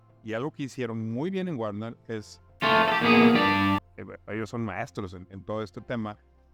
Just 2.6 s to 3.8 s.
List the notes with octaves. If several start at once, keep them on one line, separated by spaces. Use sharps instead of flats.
A3 C#4 F4
G4 A4
A#2 A#3 B3 G#4
G2 G4 D5